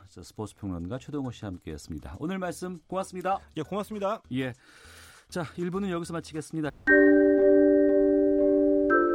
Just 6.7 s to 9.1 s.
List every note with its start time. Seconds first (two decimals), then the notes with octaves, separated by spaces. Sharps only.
6.87 D4 G4 D5 G6 A#6
7.38 D4 G4 D5
7.89 D4 G4 D5
8.39 D4 G4 D5
8.90 F4 A4 C5 E6 G6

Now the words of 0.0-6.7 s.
자, 스포츠 평론가 최동호 씨와 함께했습니다. 오늘 말씀 고맙습니다. 예, 고맙습니다. 예. 자, 1부는 여기서 마치겠습니다.